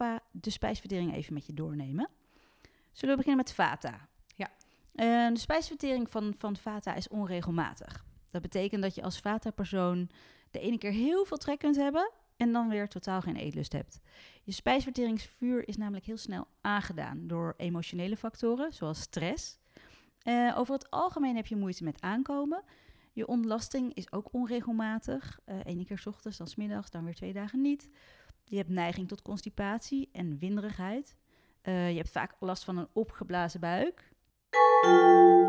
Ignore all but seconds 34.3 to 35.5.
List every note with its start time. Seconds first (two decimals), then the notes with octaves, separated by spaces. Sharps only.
34.53 A4 B4 G#5 A5 C#6
34.83 F#3 F4 A4 G5